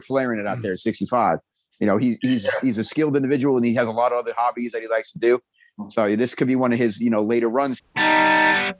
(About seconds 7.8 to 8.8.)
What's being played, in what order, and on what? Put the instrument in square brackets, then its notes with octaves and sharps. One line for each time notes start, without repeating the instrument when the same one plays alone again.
[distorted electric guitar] G3 B3 [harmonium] D#4 [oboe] A5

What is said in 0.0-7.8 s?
Flairing it out there at 65. You know, he, he's he's a skilled individual and he has a lot of other hobbies that he likes to do. So this could be one of his, you know, later runs